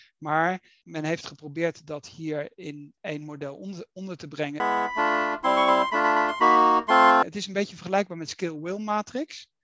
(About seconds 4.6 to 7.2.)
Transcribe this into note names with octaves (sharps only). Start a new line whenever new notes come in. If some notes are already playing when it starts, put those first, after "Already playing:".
Already playing: G#3 B3 E4 B5
A3 D4 F4
G3 C4 E4 C6
C#6
C6
A3 D4 F4 B5
B5
B5
C6
A#3 D#4 F#4 B5
A3 C4 F4 C6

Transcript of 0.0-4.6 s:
Maar men heeft geprobeerd dat hier in één model onder, onder te brengen.